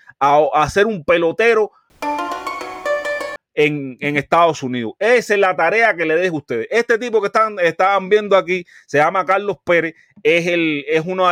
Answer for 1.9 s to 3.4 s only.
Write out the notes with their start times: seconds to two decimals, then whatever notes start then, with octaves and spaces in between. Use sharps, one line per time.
2.02 D4
2.18 F4
2.31 F#4
2.47 C#6
2.61 F#3
2.85 D5
3.05 D5
3.21 C#5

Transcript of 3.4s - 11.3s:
en, Estados Unidos. Esa es la tarea que le dejo a ustedes. Este tipo que están, estaban viendo aquí se llama Carlos Pérez, es, el, es una